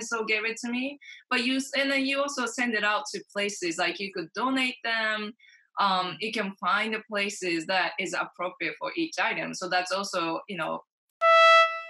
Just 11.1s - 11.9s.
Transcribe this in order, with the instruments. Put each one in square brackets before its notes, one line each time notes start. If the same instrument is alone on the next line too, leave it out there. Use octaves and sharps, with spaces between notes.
[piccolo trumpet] E5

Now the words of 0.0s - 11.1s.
so gave it to me but you and then you also send it out to places like you could donate them um, you can find the places that is appropriate for each item so that's also you know